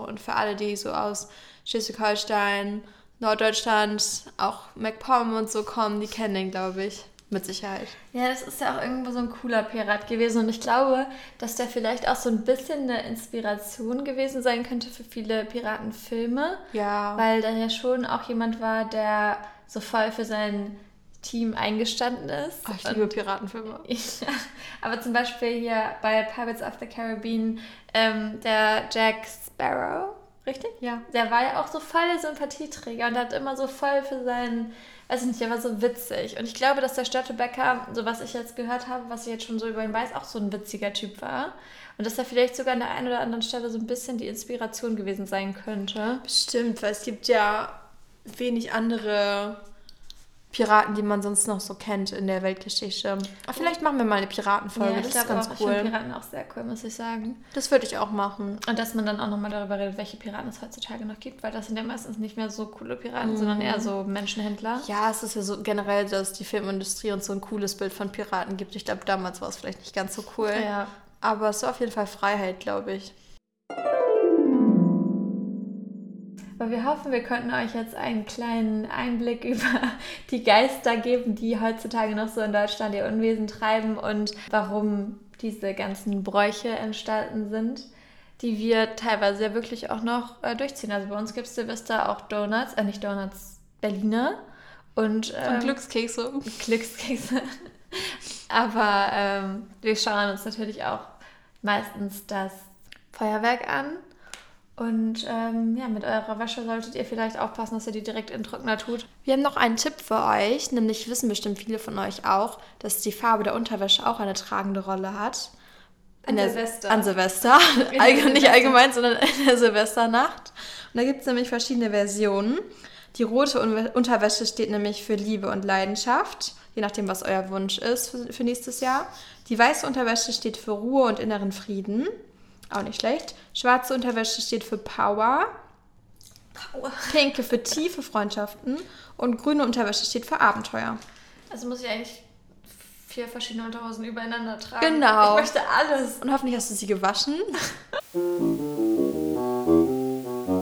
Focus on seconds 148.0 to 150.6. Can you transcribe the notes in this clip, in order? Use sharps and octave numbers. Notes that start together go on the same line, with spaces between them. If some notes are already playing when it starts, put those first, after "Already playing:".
F3
A1
D3
A2
C#2
D#2
B2
E2
C3
B2
F#2